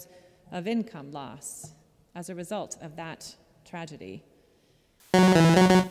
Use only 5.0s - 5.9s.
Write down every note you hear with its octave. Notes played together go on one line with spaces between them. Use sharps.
F#3
E3
F#3
F#3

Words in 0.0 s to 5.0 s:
of income loss as a result of that tragedy.